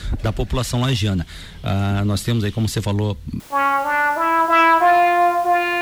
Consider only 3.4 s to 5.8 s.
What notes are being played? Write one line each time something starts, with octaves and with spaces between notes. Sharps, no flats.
C#4
D4
E4
E4
F4
F4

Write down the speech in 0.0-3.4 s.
da população lagiana. Ah, nós temos aí, como você falou,